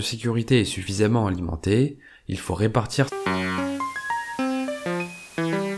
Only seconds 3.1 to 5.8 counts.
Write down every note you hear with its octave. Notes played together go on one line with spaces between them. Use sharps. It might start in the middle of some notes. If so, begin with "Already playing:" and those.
G4
F#2
C#4
C6
G#6
A#5
C4
D5
F3
D#7
E3
G3